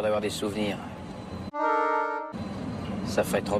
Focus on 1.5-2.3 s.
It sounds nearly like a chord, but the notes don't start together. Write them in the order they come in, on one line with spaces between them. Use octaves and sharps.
D4 D#4 A#4 A4